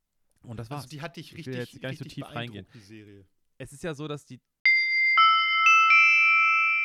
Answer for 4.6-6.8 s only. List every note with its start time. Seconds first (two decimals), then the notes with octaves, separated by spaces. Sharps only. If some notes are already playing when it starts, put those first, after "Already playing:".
4.66 C7
5.18 E6
5.66 E7
5.90 D7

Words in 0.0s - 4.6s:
Und das war's. Also die hat dich Ich will richtig, jetzt gar nicht so richtig tief reingehen. beeindruckt, die Serie. es ist ja so, dass die